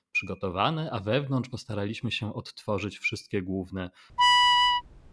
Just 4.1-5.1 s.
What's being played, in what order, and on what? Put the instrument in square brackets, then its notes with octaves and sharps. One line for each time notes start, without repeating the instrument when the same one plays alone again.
[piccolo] B5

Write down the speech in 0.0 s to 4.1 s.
przygotowane, a wewnątrz postaraliśmy się odtworzyć wszystkie główne